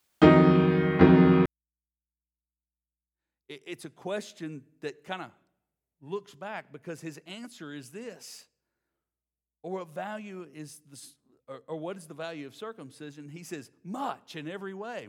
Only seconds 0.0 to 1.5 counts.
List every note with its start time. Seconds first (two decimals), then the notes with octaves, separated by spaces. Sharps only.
0.22 F2 D#3 F#3 D#4
0.99 F2 D#3 F#3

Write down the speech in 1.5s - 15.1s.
It's a question that kind of looks back because his answer is this. Or what value is this, or, or, what is the value of circumcision? He says, much in every way.